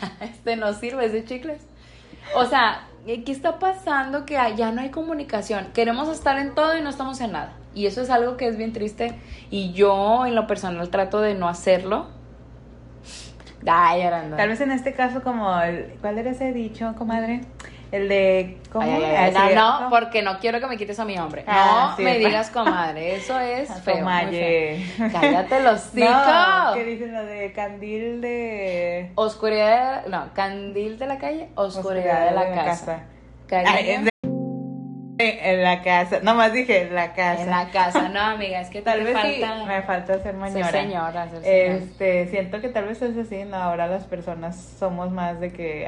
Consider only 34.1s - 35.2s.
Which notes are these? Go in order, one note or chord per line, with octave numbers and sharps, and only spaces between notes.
C#3 F#3 A#3 C4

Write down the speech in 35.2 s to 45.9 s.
en la casa, nomás dije en la casa. En la casa, no, amiga, es que tal vez falta... sí, me falta ser señora. Ser señora, ser señora. Este, siento que tal vez es así, no, ahora las personas somos más de que,